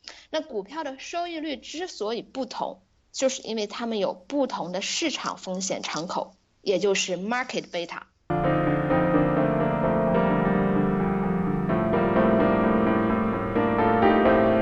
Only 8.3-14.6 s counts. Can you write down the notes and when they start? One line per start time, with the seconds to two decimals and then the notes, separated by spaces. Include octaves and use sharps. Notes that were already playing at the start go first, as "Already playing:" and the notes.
Already playing: F2 D3 D4 F4
8.43 D3 C4 D#4
8.67 D3
8.90 F2 C4 D#4
9.14 D3 A#3 D4
9.37 D3 A3 C4
9.60 D3 A#3 D4
9.83 F2 A3 C4
10.07 F2
10.14 G3 A#3
10.30 D3
10.45 G3
10.54 D3
10.76 D3
11.00 F2
11.23 F2
11.47 D3
11.69 A2 F3 A3
11.93 A2 G3 A#3
12.16 A2 A3 C4
12.39 A2 A#3 D4
12.63 A2
12.86 A2
13.09 A2
13.33 A2
13.55 A2 A#3 D4
13.78 A2 F4 A4
14.02 A2 D#4 G4
14.25 A2 A3 C4